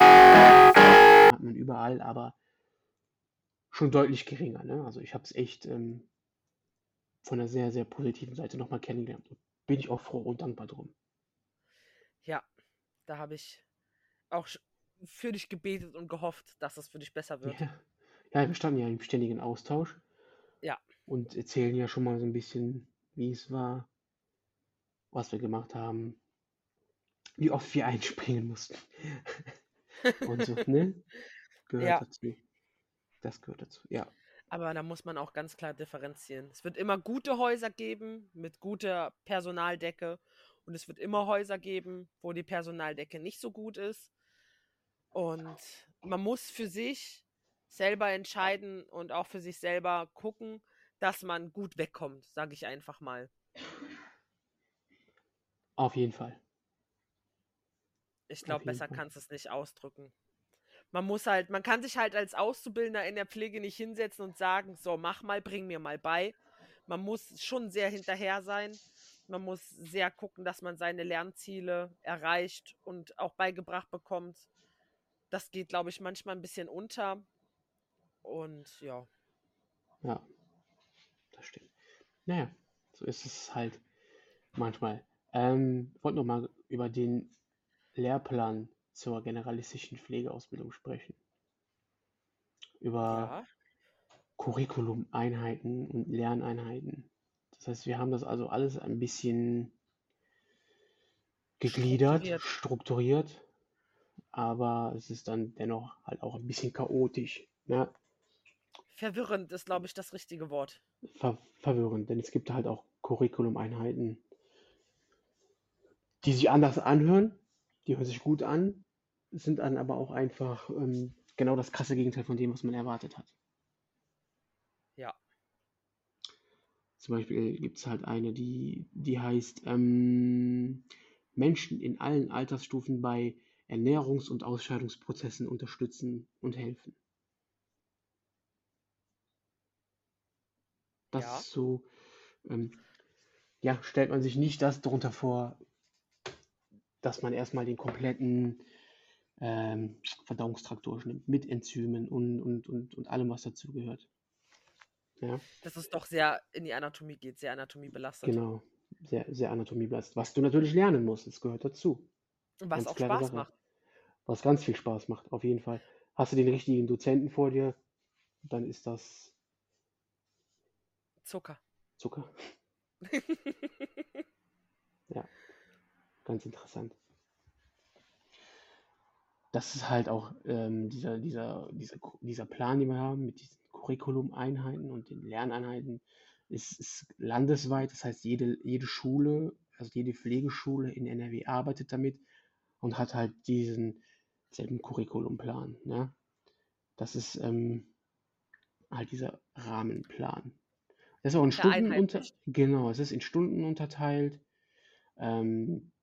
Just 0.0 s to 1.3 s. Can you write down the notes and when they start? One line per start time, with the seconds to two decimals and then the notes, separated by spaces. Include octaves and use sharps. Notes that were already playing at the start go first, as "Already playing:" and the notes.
Already playing: F#4 G#4
0.33 E3 G#3 B3
0.76 G2 G#4 A#4